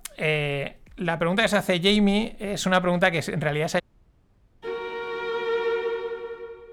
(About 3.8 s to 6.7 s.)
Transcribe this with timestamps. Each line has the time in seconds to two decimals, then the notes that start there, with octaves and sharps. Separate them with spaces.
4.63 F#4 A#4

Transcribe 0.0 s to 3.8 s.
eh, la pregunta que se hace Jamie es una pregunta que en realidad se ha